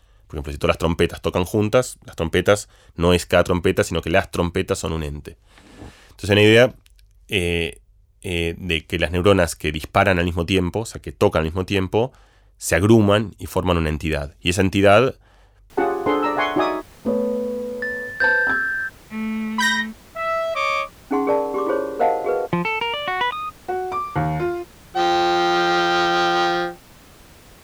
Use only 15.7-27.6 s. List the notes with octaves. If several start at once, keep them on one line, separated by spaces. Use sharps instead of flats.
C#4 F4 G4 G#4 F#5 A5
D4 G#4 A4 C5 F#5 C6
D5 A#5 E6
D5 E5 F#5 G#5 C6 C#6
D#4 F#4 D5 E5 G#5 D#6
A3 B3 C#5
A6
B4 C5 A5 G6 A6
E6 G#6
A3
B5 G6 A#6
E5
C#5 D#5 C#6 D6
C#4 D#4 G#4 F#5 C6
G#4 A#4 D5 A5
G4 C6 D6
E4 F4 G#4 C5 C#5
A#4 C5 D#5 F5 F#5 A5
F#4 G#4 A#4 B4
F3
A4
A#4
D5
F#4
B4
D#6
F#4
D6
D#2
F4
F3 G5